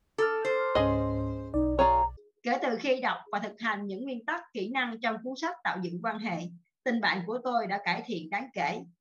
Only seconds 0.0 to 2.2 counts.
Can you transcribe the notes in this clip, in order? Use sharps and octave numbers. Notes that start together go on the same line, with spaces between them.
A4 D6 F6
C5
C#2 G#2 C#4 G#4 D#5
B1 D#4 D5
F4 G#4 C#5 A#5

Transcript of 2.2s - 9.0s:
Kể từ khi đọc và thực hành những nguyên tắc, kỹ năng trong cuốn sách tạo dựng quan hệ, tình bạn của tôi đã cải thiện đáng kể.